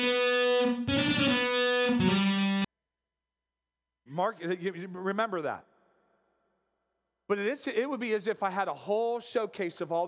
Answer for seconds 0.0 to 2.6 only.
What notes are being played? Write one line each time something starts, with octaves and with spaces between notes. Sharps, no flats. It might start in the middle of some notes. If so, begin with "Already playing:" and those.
Already playing: B3
C#4
D4
D4
C#4
B3
F#3
G3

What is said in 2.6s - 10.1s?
Mark, remember that. But it, is, it would be as if I had a whole showcase of all